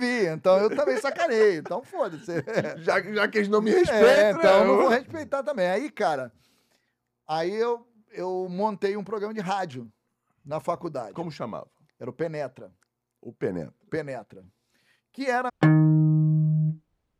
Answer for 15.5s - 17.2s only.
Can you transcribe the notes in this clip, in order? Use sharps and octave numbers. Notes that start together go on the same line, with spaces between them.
D#3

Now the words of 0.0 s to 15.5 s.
vir. Então eu também sacaneio. Então foda-se. Já, já que eles não me respeitam, É, então eu não vou respeitar também. Aí, cara, aí eu, eu montei um programa de rádio na faculdade. Como chamava? Era o Penetra. O Penetra. Penetra. Que era